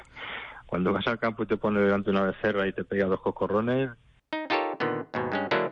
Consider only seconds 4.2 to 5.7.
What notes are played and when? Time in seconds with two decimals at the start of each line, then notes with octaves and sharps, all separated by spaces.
4.33 D#4
4.50 D#4 F4 G4 A4 A#4 C#5
4.80 A#2 D3 D#3 B3
5.14 D#2 G#2 B2
5.32 G2 G#3 C#4
5.51 D3 F#3 G#3 A#3 D4 E4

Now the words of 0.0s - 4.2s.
Cuando vas al campo y te pones delante una becerra y te pega dos cocorrones,